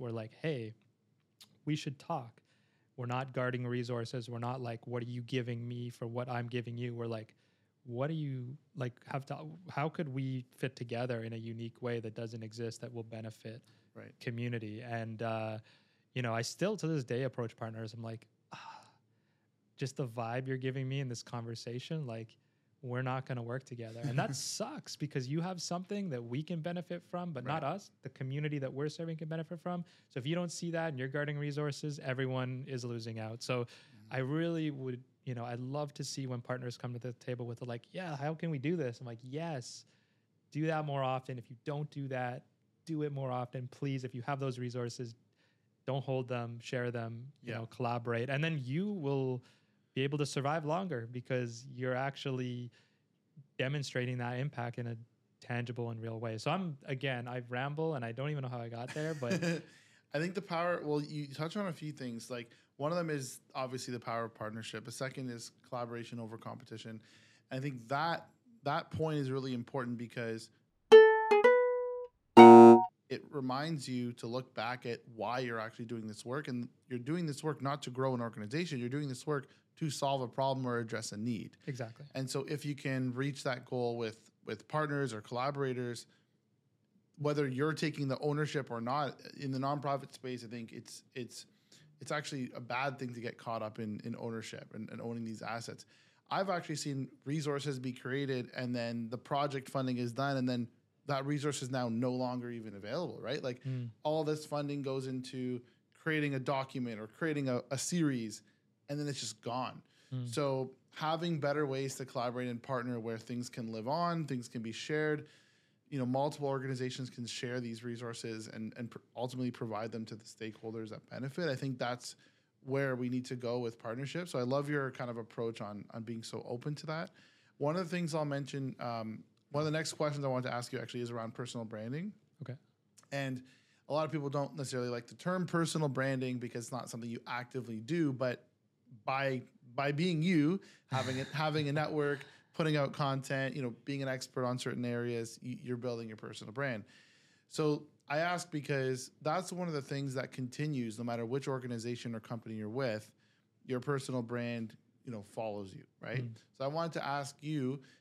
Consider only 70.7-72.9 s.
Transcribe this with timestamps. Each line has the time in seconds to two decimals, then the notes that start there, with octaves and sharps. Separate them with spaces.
70.92 A4
71.31 G#4
71.44 B4
72.37 A#2 F#5 A#5